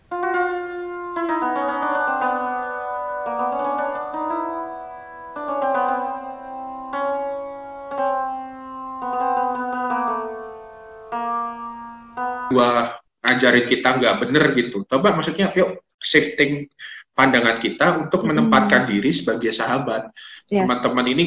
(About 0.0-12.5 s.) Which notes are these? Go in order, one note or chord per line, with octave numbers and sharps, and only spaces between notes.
F4
F#4
F4
E4
D#4
B3
C#4
C#4
D4
D4
C4
B3
A#3
B3
C#4
D4
C#4
D4
D4
D#4
E4
D4
C#4
C4
B3
C4
C#4
C#4
C4
B3
B3
C4
B3
B3
B3
A#3
A3
A#3
B3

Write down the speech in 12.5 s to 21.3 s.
gua ngajarin kita nggak bener gitu. Coba maksudnya yuk shifting pandangan kita untuk menempatkan hmm. diri sebagai sahabat. Teman-teman yes. ini